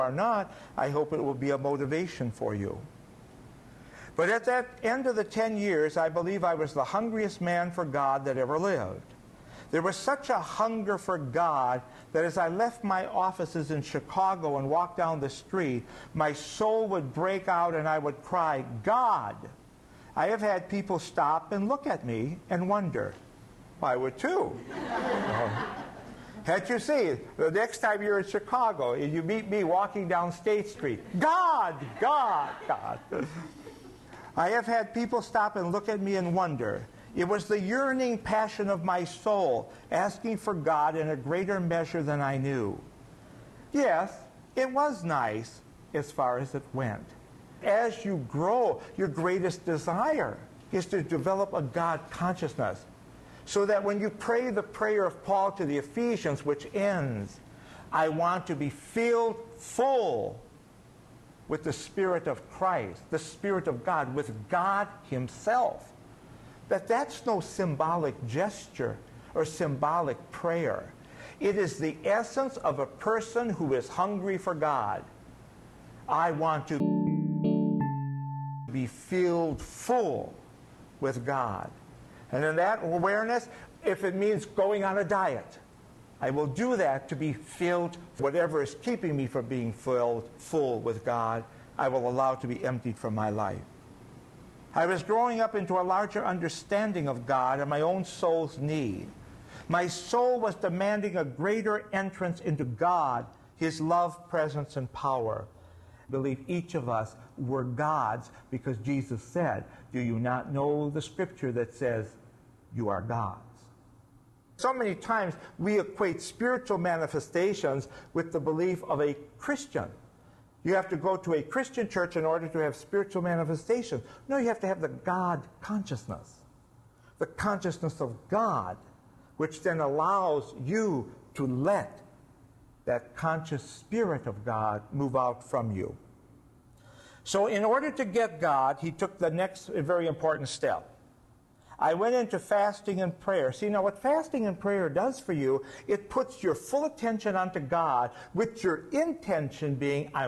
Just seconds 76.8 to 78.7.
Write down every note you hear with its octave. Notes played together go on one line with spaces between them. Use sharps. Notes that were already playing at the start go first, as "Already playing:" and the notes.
Already playing: D#3 F#3 A3 D4 A5
D#3
F#3 A3 D4
C#3 A5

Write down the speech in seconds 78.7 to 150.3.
be filled full with God. And in that awareness, if it means going on a diet. I will do that to be filled. Whatever is keeping me from being filled full with God, I will allow to be emptied from my life. I was growing up into a larger understanding of God and my own soul's need. My soul was demanding a greater entrance into God, His love, presence, and power. I believe each of us were God's because Jesus said, Do you not know the scripture that says, You are God? So many times we equate spiritual manifestations with the belief of a Christian. You have to go to a Christian church in order to have spiritual manifestations. No, you have to have the God consciousness, the consciousness of God, which then allows you to let that conscious spirit of God move out from you. So, in order to get God, he took the next very important step. I went into fasting and prayer. See, now what fasting and prayer does for you, it puts your full attention onto God with your intention being, I